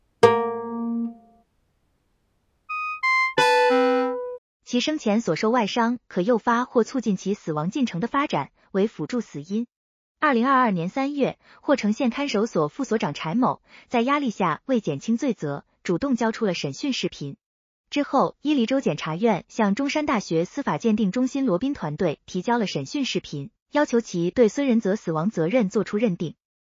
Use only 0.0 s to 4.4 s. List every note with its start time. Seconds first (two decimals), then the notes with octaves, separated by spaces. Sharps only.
0.23 A#3
2.70 D#6
3.03 C6
3.38 B4 A5
3.71 C4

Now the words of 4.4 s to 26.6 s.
其生前所受外伤可诱发或促进其死亡进程的发展，为辅助死因。二零二二年三月，霍城县看守所副所长柴某在压力下为减轻罪责，主动交出了审讯视频。之后，伊犁州检察院向中山大学司法鉴定中心罗宾团队提交了审讯视频，要求其对孙仁泽死亡责任作出认定。